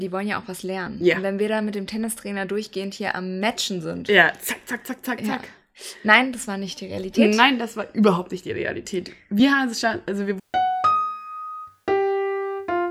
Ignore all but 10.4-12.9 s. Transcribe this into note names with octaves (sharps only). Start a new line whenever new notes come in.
F#5
D#6
G4
F4